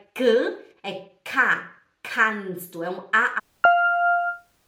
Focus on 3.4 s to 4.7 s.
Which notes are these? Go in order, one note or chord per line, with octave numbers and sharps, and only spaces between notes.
F5 F6